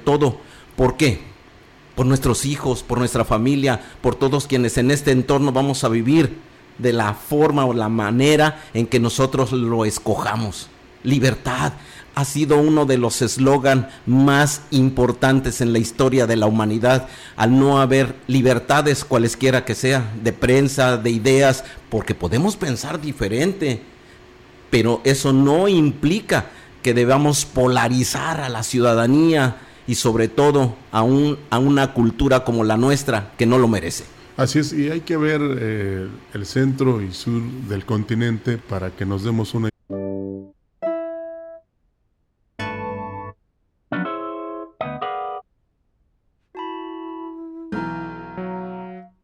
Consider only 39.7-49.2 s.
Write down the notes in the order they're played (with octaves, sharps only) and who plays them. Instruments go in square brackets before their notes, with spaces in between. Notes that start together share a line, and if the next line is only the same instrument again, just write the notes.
[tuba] G2 [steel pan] D4 D5
[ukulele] E4 E5
[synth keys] G#1 G2 A3 B4 A5 C#6
[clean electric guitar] F3 F#3 B3 C#4 D4
E4 G#4 C5 C#5 E5
D2 B3 D#5
G#4 A#4 B4 D5 F5 F#5
[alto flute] E4 [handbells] F#4 A5 B5
[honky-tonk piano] B1 E3 [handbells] A#5 F6 G6
[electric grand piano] F#3 [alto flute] F5